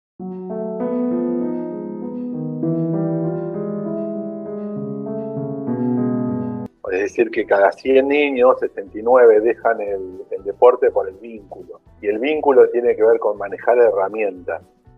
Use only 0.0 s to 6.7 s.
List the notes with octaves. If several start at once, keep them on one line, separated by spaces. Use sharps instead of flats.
F#3
A3
B3
F3
D#4
G#3
B3
D#3
E3
G3
F4
G#3
E4
G3
G#3
C#3
A3
C#3
B2
G#3
G2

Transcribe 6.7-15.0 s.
Es decir, que cada 100 niños, 69 dejan el, deporte por el vínculo. Y el vínculo tiene que ver con manejar herramientas.